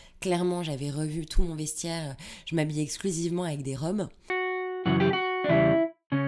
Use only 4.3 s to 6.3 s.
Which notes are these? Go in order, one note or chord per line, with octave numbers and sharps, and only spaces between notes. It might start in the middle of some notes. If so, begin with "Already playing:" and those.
Already playing: F#4
F#2 C#3 E3 F#4
G4
F#4
D4
E2 C#3 G3 E4
C#3 C#4